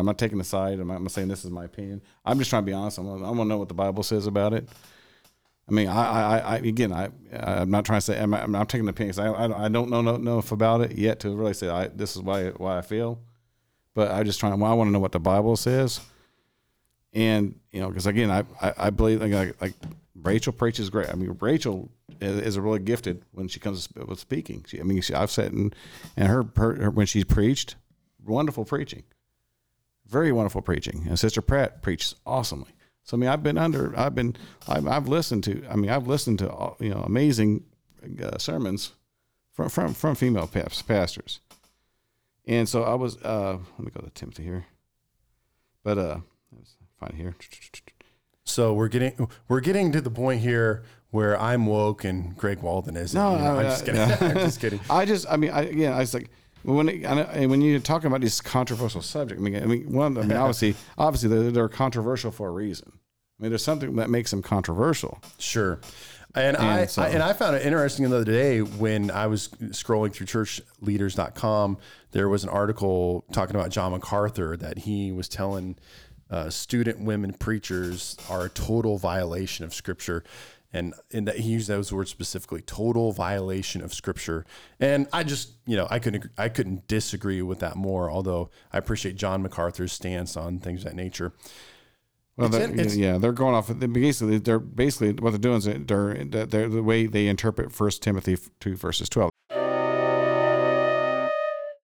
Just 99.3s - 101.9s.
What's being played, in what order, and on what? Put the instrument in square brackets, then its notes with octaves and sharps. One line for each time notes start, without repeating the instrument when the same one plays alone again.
[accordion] C3 [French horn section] C4 E4 F#4 [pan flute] D5 [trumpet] D#5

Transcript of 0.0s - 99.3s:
I'm not taking a side. I'm not, I'm not saying this is my opinion. I'm just trying to be honest. I want I want to know what the Bible says about it. I mean, I, I, I again, I, I'm not trying to say I'm, I'm not taking opinions. I, I, I don't know, enough about it yet to really say I, this is why why I feel. But I just trying. Well, I want to know what the Bible says, and you know, because again, I, I, I believe like, like Rachel preaches great. I mean, Rachel is, really gifted when she comes with speaking. She, I mean, she, I've sat in and her, her, her when she's preached, wonderful preaching, very wonderful preaching. And Sister Pratt preaches awesomely. So I mean, I've been under, I've been, I've, I've listened to, I mean, I've listened to uh, you know amazing uh, sermons from from from female pas- pastors. And so I was, uh, let me go to Timothy here, but uh, let's find it here. So we're getting we're getting to the point here where I'm woke and Greg Walden isn't. No, You know, no, I'm no, just kidding. no. I'm just kidding. I just, I mean, I, again, I was like, when it, know- when you're talking about these controversial subjects, I mean, I mean, one, I mean, obviously, obviously, they're, they're controversial for a reason. I mean, there's something that makes them controversial. Sure. And, I, so- I and I found it interesting the other day when I was scrolling through churchleaders.com. There was an article talking about John MacArthur that he was telling uh, student women preachers are a total violation of Scripture, and and that he used those words specifically, total violation of Scripture. And I just you know I couldn't I couldn't disagree with that more. Although I appreciate John MacArthur's stance on things of that nature. Well, they're- in- yeah, they're going off. Basically, they're basically what they're doing is they're, they're the way they interpret First Timothy two verses twelve.